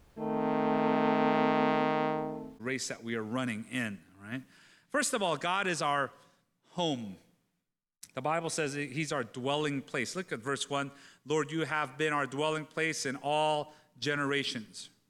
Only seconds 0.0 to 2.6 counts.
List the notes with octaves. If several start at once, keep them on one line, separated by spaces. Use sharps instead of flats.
D#3 A3 C4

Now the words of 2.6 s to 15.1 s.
race that we are running in, right? First of all, God is our home. The Bible says He's our dwelling place. Look at verse 1 Lord, you have been our dwelling place in all generations.